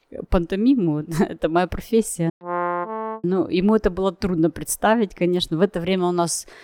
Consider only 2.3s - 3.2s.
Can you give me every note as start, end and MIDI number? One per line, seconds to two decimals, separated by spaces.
2.44 2.81 53
2.85 3.15 57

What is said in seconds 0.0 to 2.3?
пантомиму, это моя профессия.